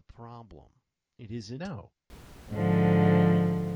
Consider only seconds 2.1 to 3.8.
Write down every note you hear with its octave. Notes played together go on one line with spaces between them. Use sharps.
G#2 D3 F3